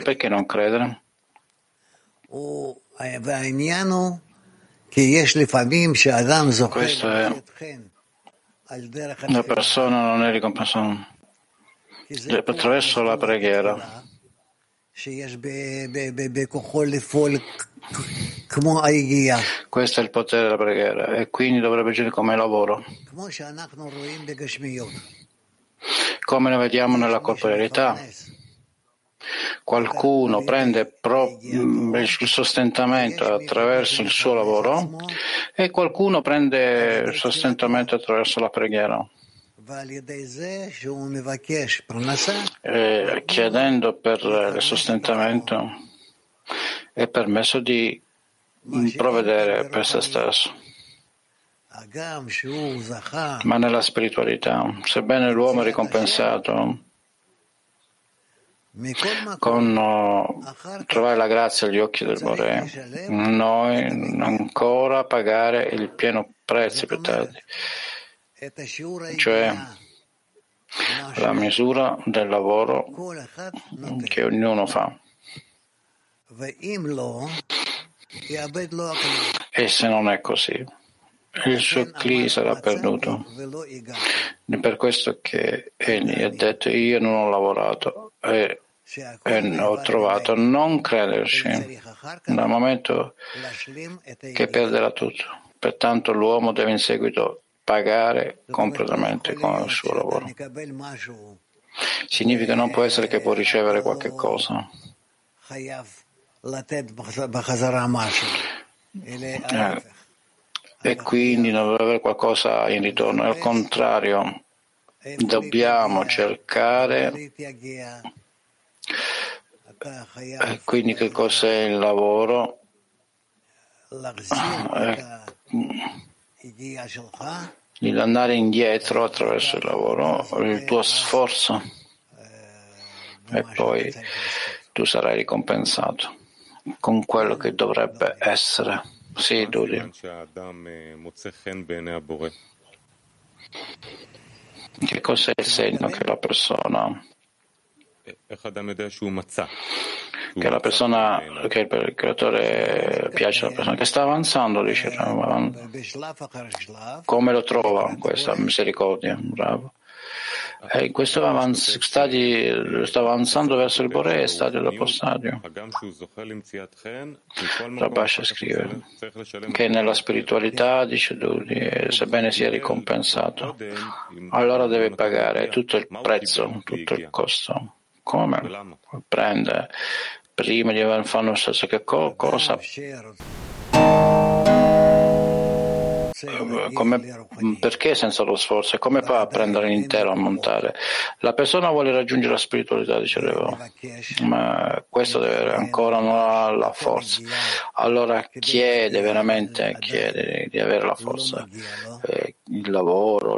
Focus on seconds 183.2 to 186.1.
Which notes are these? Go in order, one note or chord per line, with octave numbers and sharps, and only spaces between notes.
E2 G#2 D#3 A5
D#3 G#3 B3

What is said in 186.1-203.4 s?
come, perché senza lo sforzo e come a prendere l'intero a montare? La persona vuole raggiungere la spiritualità, dicevo, ma questo deve ancora non ha la forza. Allora chiede veramente, chiede di avere la forza, eh, il lavoro,